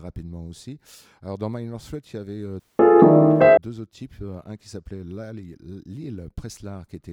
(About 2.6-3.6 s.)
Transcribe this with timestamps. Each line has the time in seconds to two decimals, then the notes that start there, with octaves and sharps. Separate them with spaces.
2.79 F4 G#4 A4 B4
3.02 D#3 E4 D5
3.40 G#4 C5 E5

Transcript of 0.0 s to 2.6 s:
rapidement aussi. Alors dans Minor Threat, il y avait